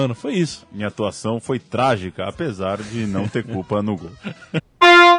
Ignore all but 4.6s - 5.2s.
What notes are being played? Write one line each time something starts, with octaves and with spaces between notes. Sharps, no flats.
F4